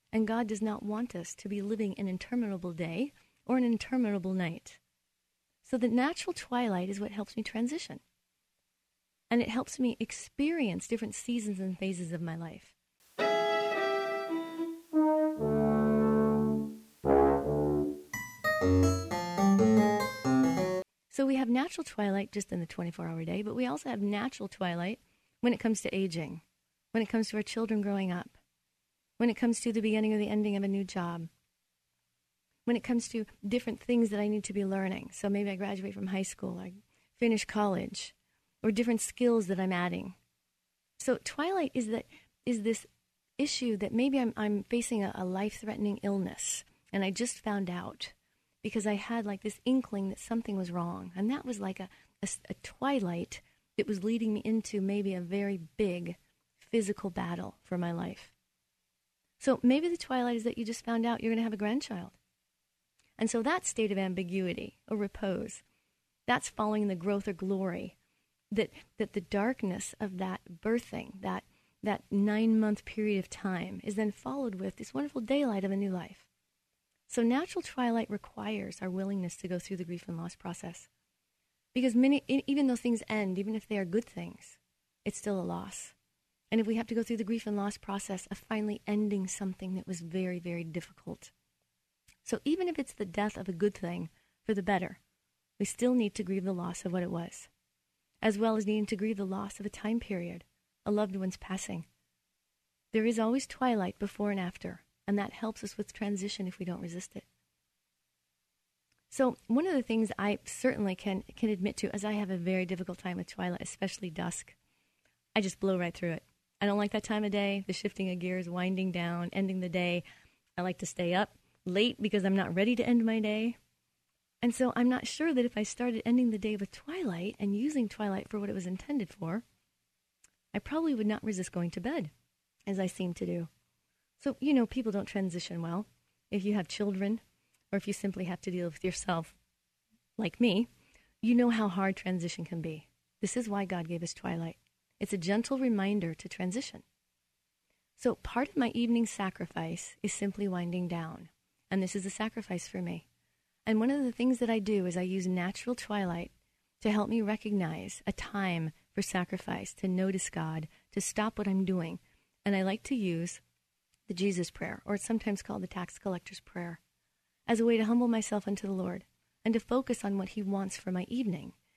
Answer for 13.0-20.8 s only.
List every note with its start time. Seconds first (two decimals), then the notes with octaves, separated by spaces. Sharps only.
13.19 G#4 E5
13.76 G4 E5
14.28 E4
14.92 D#4
15.38 D2 A3
17.04 C#2
17.43 D2
18.14 B5
18.44 D#5
18.62 F#2
18.83 E4
19.11 F3
19.38 G3
19.59 A2
19.77 G#3
20.00 C5
20.25 C3
20.44 E3
20.57 F#3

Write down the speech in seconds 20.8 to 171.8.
So we have natural twilight just in the 24 hour day, but we also have natural twilight when it comes to aging, when it comes to our children growing up, when it comes to the beginning or the ending of a new job, when it comes to different things that I need to be learning. So maybe I graduate from high school, I finish college, or different skills that I'm adding. So twilight is that is this issue that maybe I'm I'm facing a, a life threatening illness and I just found out because I had like this inkling that something was wrong. And that was like a, a, a twilight that was leading me into maybe a very big physical battle for my life. So maybe the twilight is that you just found out you're going to have a grandchild. And so that state of ambiguity or repose, that's following the growth or glory. That, that the darkness of that birthing, that, that nine month period of time, is then followed with this wonderful daylight of a new life. So natural twilight requires our willingness to go through the grief and loss process. Because many, even though things end, even if they are good things, it's still a loss. And if we have to go through the grief and loss process of finally ending something that was very, very difficult. So even if it's the death of a good thing for the better, we still need to grieve the loss of what it was, as well as needing to grieve the loss of a time period, a loved one's passing. There is always twilight before and after, and that helps us with transition if we don't resist it. So one of the things I certainly can can admit to is I have a very difficult time with twilight, especially dusk. I just blow right through it. I don't like that time of day, the shifting of gears, winding down, ending the day. I like to stay up late because I'm not ready to end my day. And so I'm not sure that if I started ending the day with twilight and using twilight for what it was intended for, I probably would not resist going to bed, as I seem to do. So, you know, people don't transition well. If you have children, or if you simply have to deal with yourself, like me, you know how hard transition can be. This is why God gave us twilight. It's a gentle reminder to transition. So, part of my evening sacrifice is simply winding down. And this is a sacrifice for me. And one of the things that I do is I use natural twilight to help me recognize a time for sacrifice, to notice God, to stop what I'm doing. And I like to use the Jesus prayer, or it's sometimes called the tax collector's prayer, as a way to humble myself unto the Lord and to focus on what He wants for my evening